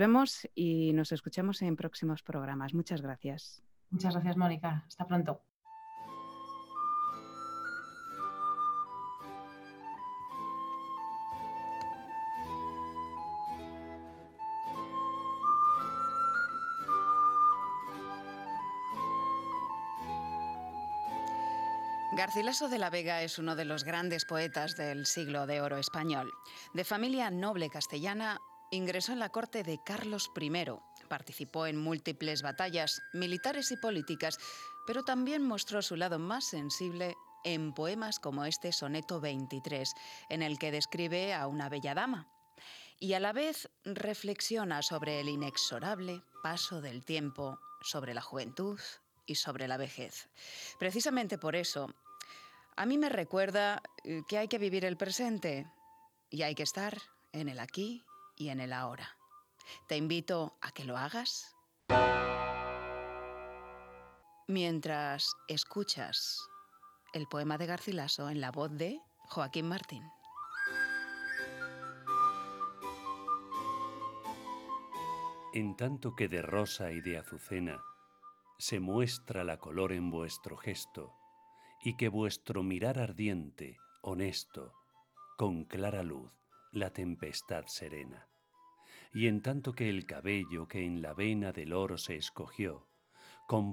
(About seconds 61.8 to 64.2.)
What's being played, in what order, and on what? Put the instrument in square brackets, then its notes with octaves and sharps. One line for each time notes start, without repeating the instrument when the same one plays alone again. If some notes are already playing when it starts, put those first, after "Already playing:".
[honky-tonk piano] B1 B3 D#5 A5 F#6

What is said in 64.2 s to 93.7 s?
mientras escuchas el poema de Garcilaso en la voz de Joaquín Martín. En tanto que de rosa y de azucena se muestra la color en vuestro gesto, y que vuestro mirar ardiente, honesto, con clara luz la tempestad serena. Y en tanto que el cabello que en la vena del oro se escogió, con